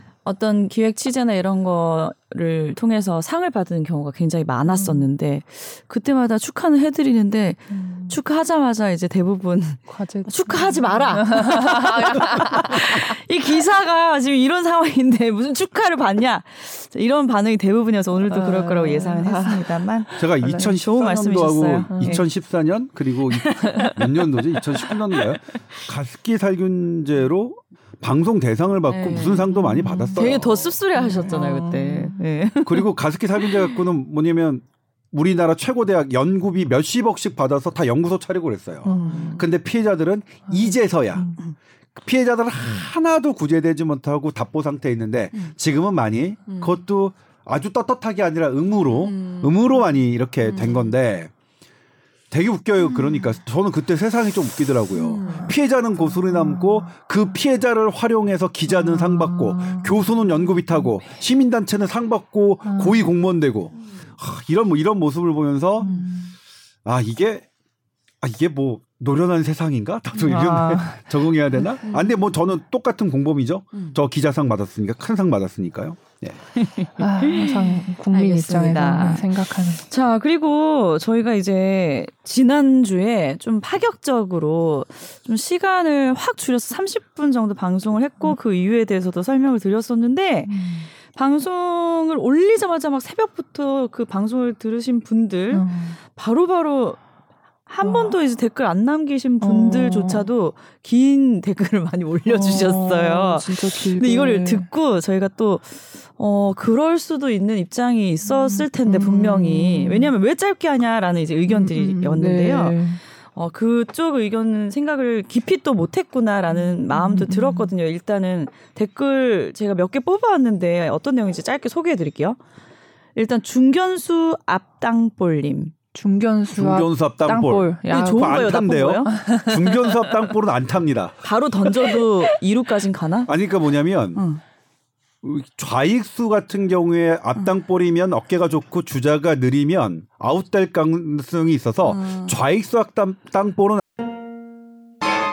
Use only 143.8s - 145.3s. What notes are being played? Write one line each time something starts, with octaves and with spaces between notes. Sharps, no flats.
A#3
G2 C#5 A5 C6 D#6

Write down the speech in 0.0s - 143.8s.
어떤 기획 취재나 이런 거를 통해서 상을 받은 경우가 굉장히 많았었는데 그때마다 축하는 해드리는데 음. 축하하자마자 이제 대부분 과제 축하하지 마라. 이 기사가 지금 이런 상황인데 무슨 축하를 받냐 이런 반응이 대부분이어서 오늘도 그럴 거라고 예상은 했습니다만 제가 좋은 2014년도 말씀이셨어요. 하고 네. 2014년 그리고 이- 몇 년도지? 2019년도인가요? 가습기 살균제로 방송 대상을 받고 네. 무슨 상도 많이 받았어요. 되게 더 씁쓸해 하셨잖아요 그때. 예. 그리고 가습기 살균제 갖고는 뭐냐면 우리나라 최고 대학 연구비 몇십억씩 받아서 다 연구소 차리고 그랬어요. 음. 근데 피해자들은 이제서야 피해자들은 하나도 구제되지 못하고 답보 상태에 있는데 지금은 많이 그것도 아주 떳떳하게 아니라 의무로 의무로 많이 이렇게 된 건데 되게 웃겨요. 그러니까 저는 그때 세상이 좀 웃기더라고요. 피해자는 고소리 남고 그 피해자를 활용해서 기자는 상 받고 교수는 연구비 타고 시민단체는 상 받고 고위 공무원 되고. 하, 이런 뭐 이런 모습을 보면서 아 이게 아 이게 뭐 노련한 세상인가? 나도 이런 아. 적응해야 되나? 아, 근데 뭐 저는 똑같은 공범이죠. 저 기자상 받았으니까 큰상 받았으니까요. 예. 아, 항상 국민. 입장에서 생각하는. 자, 그리고 저희가 이제 지난주에 좀 파격적으로 좀 시간을 확 줄여서 30분 정도 방송을 했고 그 이유에 대해서도 설명을 드렸었는데 방송을 올리자마자 막 새벽부터 그 방송을 들으신 분들 음. 바로바로 한 와. 번도 이제 댓글 안 남기신 분들조차도 긴 댓글을 많이 올려주셨어요. 어, 진짜 길게. 근데 이걸 듣고 저희가 또, 어, 그럴 수도 있는 입장이 있었을 텐데, 음. 분명히. 왜냐하면 왜 짧게 하냐라는 이제 의견들이었는데요. 네. 어, 그쪽 의견은 생각을 깊이 또 못했구나라는 마음도 음. 들었거든요. 일단은 댓글 제가 몇개 뽑아왔는데 어떤 내용인지 짧게 소개해 드릴게요. 일단 중견수 앞땅볼님. 중견수 중견수 앞 땅볼. 땅볼. 야, 좋은 안 거예요, 나쁜 탄대요. 거예요? 중견수 앞 땅볼은 안 탑니다. 바로 던져도 2루까진 가나? 아니 그러니까 뭐냐면 응. 좌익수 같은 경우에 앞땅볼이면 어깨가 좋고 주자가 느리면 아웃될 가능성이 있어서 음. 좌익수 앞땅 땅볼은